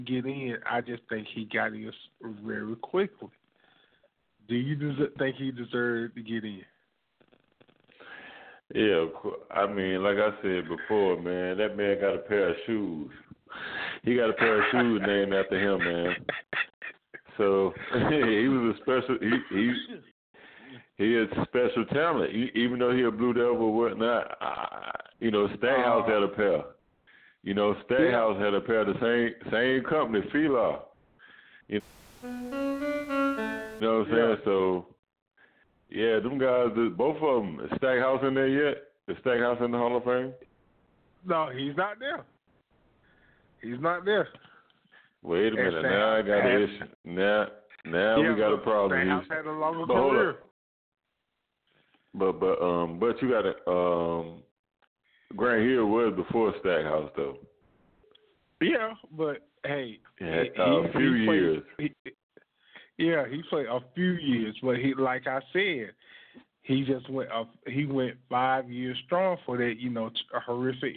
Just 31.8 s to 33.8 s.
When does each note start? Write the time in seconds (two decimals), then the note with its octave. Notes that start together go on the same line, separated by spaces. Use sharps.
32.23 B3
32.52 C#4
32.81 D4
33.09 C#4
33.38 A3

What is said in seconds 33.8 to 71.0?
know what I'm saying? So, yeah, them guys, both of them, is Stackhouse in there yet? Is Stackhouse in the Hall of Fame? No, he's not there. He's not there. Wait a And minute. Now I got an issue. Now, now yeah, we got a problem. Stackhouse had a longer but career. But but um but you got a um Grant Hill was before Stackhouse though. Yeah, but hey, Yeah, he- a he- few he played- years. yeah, he played a few years, but he, like I said, he just went up. He went five years strong for that. You know, a horrific